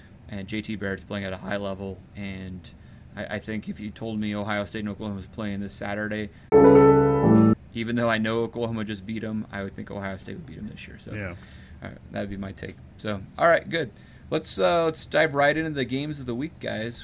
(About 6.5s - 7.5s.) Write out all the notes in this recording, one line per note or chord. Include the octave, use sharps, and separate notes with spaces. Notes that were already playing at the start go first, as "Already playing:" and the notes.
C#2 C#3 G3 A4
B4
A4
A2 E3 G3